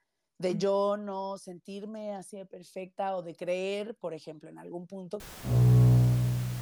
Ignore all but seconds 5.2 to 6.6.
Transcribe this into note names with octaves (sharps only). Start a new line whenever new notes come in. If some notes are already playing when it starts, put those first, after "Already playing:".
B1